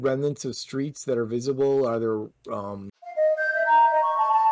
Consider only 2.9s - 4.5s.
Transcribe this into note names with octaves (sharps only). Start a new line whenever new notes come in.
F5
D#5
G6
E5
A#5
D#5
C#6
A5
A5